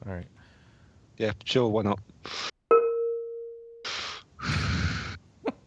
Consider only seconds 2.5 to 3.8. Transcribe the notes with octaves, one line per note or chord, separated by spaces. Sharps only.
A#4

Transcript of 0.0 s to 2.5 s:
All right. Yeah, sure, why not?